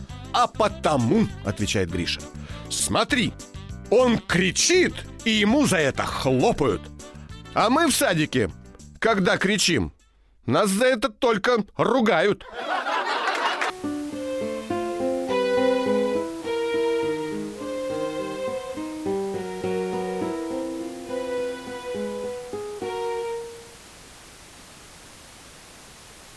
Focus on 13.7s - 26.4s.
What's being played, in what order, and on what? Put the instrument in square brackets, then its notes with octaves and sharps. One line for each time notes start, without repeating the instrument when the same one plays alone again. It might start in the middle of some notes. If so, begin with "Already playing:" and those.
Already playing: [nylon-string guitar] F#4
D4
[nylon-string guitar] D4 [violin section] C5
[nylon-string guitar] A3
F4
C4
[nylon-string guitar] G3 [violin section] B4
[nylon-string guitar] C4
G#3
E4
[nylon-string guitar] E4 [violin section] A#4
[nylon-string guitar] E4
D#3
G#3
[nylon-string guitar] D4 [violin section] C5
[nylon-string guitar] D#3
G3
B3
D#4
G3
[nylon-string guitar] F#3 [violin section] A#4
[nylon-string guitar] F#3
B3
E4
C4
F4
[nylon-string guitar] C4 [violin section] B4
[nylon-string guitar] F4
B3
G#3
B3
G#4
[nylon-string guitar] F#4 [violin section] A#4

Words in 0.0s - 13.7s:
«А потому!»– отвечает Гриша «Смотри, он кричит, и ему за это хлопают. А мы в садике, когда кричим, нас за это только ругают.